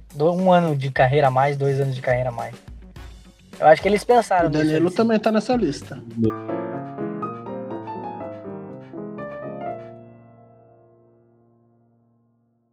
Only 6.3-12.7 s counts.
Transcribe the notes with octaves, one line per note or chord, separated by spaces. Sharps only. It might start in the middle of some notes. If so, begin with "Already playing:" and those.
Already playing: A2 D6
F3 A#3 C#4 E4
C#3
E3 G#3
A#2 D#6
G3 C4 A#5
A2 A#5
A5
F#3 B3
G#5
G#2 E5
D#3 G3
C3
E3 G#3
C#2 D5
D5
C#3 F3 G#3 C4 D#5
F5
A#2 E5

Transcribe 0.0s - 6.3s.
um ano de carreira a mais, dois anos de carreira a mais. Eu acho que eles pensaram O. Danilo também tá nessa lista.